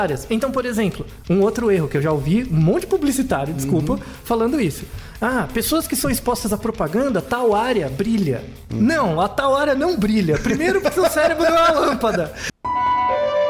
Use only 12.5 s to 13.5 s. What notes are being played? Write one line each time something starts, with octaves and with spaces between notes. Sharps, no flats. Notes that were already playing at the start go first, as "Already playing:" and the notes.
B5
F#5
B5
C5 D5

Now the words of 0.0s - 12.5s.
áreas. Então, por exemplo, um outro erro que eu já ouvi, um monte de publicitário, desculpa, Uhum. falando isso. Ah, pessoas que são expostas à propaganda, tal área brilha. Não, a tal área não brilha. Primeiro, porque seu cérebro não é uma lâmpada.